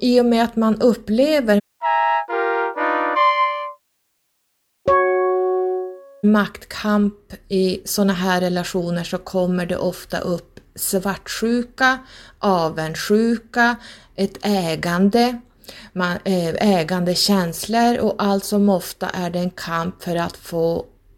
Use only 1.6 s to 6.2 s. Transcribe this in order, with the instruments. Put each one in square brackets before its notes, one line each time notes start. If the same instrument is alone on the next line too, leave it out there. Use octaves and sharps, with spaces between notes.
[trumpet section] E5 G#5 A#5
F4 G4 A#4
D4 D#4 F4 B4 D5
D5 C6
[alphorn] F#4 [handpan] C#5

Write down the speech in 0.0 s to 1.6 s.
i och med att man upplever